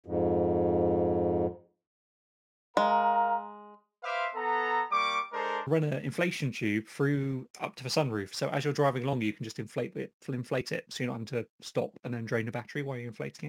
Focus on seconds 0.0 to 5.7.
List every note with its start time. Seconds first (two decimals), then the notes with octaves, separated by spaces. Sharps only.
0.06 F2 G#2
2.77 G#3 A#4 F5 A#5
4.04 B4 C5 E5 F5 C6 D6
4.35 B3 A4 A#5
4.91 G3 A#3 C#6 D6
5.33 G#3 D4 A4 A#4 C5